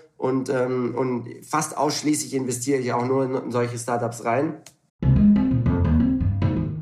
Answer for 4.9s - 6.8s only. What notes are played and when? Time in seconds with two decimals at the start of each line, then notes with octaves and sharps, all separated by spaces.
5.03 C2
5.16 G#3
5.36 C4
5.51 A#2
5.66 F2
5.84 D#2
6.00 C4
6.20 G2
6.42 G#2
6.56 D#3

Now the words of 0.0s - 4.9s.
Und, ähm, und fast ausschließlich investiere ich auch nur in solche Startups rein